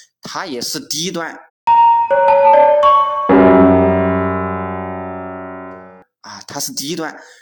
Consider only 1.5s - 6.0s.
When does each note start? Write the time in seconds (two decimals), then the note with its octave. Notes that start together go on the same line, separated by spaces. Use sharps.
1.67 A#5
2.11 C#5
2.28 A5
2.53 D5
2.83 C#6
3.29 F#2 G3